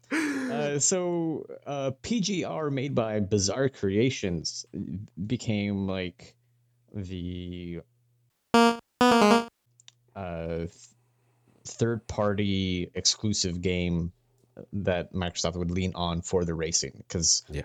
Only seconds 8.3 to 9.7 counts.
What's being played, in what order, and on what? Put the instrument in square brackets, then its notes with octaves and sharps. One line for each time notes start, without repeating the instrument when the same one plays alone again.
[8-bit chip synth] A#3
B3
A#3
G#3
A#3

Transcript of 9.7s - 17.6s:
uh, third party exclusive game that Microsoft would lean on for the racing because Yeah.